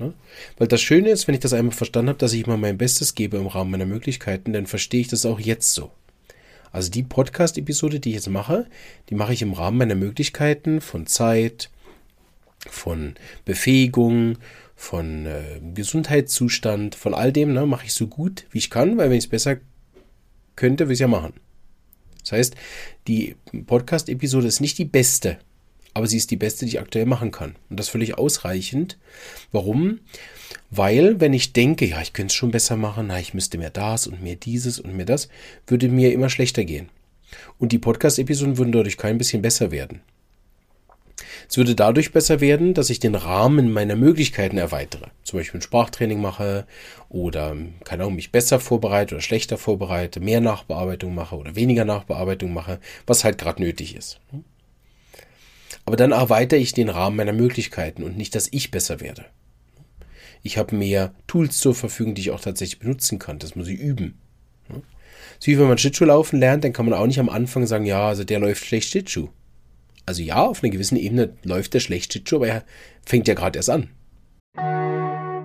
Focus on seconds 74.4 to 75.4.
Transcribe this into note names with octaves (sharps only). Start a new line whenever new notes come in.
D#3 F#4